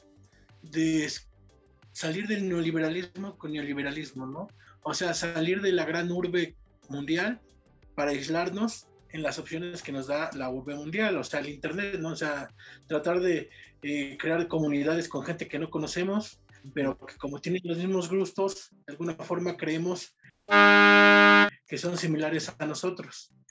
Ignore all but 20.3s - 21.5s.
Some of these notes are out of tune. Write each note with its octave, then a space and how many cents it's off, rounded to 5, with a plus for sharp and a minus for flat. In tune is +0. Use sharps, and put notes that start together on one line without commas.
G#3 -30 D#4 -25